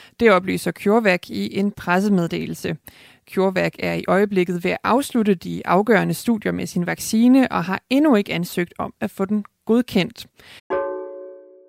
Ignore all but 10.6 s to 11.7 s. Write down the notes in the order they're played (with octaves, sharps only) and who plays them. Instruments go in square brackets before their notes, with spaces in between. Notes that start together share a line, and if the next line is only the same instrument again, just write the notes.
[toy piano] D#4 F#4 G#4 A4 C#5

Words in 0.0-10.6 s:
Det oplyser CureVac i en pressemeddelelse. CureVac er i øjeblikket ved at afslutte de afgørende studier med sin vaccine og har endnu ikke ansøgt om at få den godkendt.